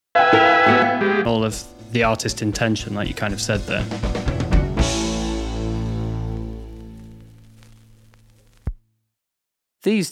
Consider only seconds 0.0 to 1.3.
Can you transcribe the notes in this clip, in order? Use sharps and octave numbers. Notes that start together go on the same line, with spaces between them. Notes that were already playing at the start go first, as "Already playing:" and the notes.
B4 E5 F5 G5 G#5
E4 A#4
B3 F#4 G4
B3
G#3 G4